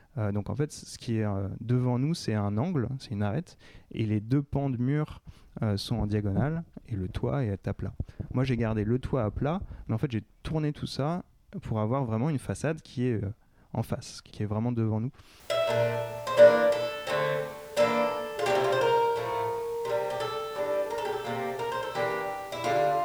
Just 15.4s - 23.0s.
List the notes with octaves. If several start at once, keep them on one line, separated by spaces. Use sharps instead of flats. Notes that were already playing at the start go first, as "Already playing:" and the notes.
E5
A#2 A3 D4
C5
E3 A#3 D4 D5
A4
D3 A3 C4
E3 A#3 D4 A4
F4
C3 E3 G3 G4
E4
F4
C5
A#4
A2 F3 A3
C3 E3 G3
G4
A4
E3 G3 D4
A#4
A4
G4
A4
C3 G3 A#3
A#4
C5
A4
E3 A#3 D4 G4
E4
D3 G3 D4 F4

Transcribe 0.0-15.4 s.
Donc en fait, ce qui est devant nous, c'est un angle, c'est une arête, et les deux pans de mur euh, sont en diagonale et le toit est à plat. Moi, j'ai gardé le toit à plat, mais en fait, j'ai tourné tout ça pour avoir vraiment une façade qui est euh, en face, qui est vraiment devant nous.